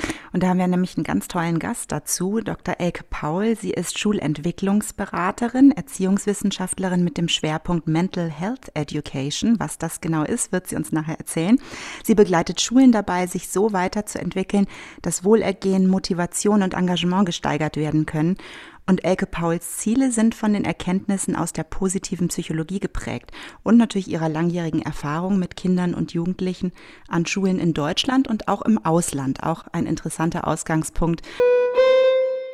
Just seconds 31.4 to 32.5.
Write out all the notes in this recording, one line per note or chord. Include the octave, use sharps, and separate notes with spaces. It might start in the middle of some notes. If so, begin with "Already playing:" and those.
Already playing: B4
C5